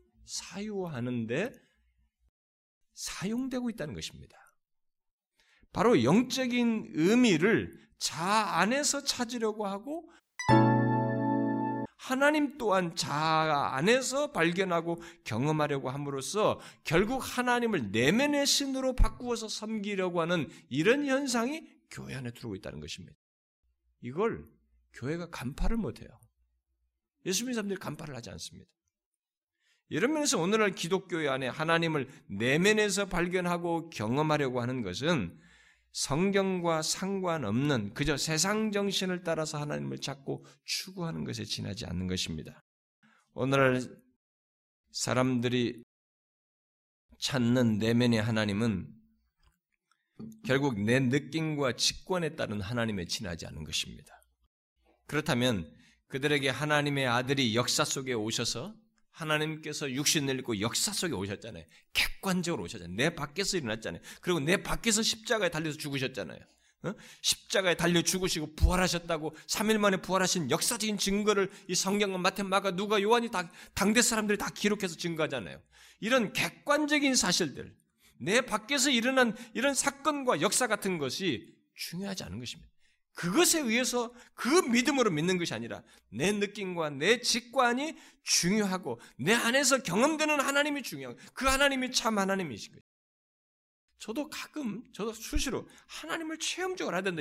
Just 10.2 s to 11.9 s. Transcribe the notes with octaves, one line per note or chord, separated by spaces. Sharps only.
B5
B2 A3 C#4 E4 A5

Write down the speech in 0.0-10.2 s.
사유하는데 사용되고 있다는 것입니다. 바로 영적인 의미를 자 안에서 찾으려고 하고